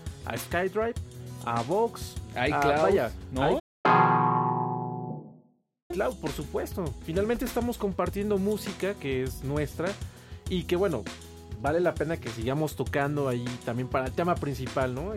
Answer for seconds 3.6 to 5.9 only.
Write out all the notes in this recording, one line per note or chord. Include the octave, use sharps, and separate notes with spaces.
B2 D#3 F3 G#4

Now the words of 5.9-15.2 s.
iCloud, por supuesto. Finalmente estamos compartiendo música que es nuestra y que bueno, vale la pena que sigamos tocando ahí también para el tema principal, ¿no?